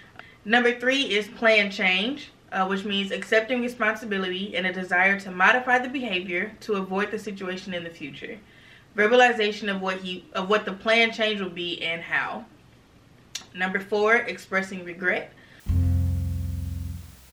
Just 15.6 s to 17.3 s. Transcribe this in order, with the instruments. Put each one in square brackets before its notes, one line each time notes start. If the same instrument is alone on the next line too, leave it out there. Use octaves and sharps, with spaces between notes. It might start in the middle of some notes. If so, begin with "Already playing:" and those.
[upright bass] C2 F2